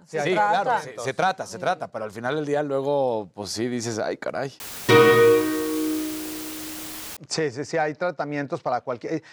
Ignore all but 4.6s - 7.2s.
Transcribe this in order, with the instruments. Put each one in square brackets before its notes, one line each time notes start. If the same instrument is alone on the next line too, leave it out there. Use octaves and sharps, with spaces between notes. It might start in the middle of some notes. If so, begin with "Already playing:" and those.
[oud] D#4 F#4 A#4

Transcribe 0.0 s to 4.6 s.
Sí, Se trata. claro, se, se trata, se trata, pero al final del día luego, pues sí, dices, ay, caray.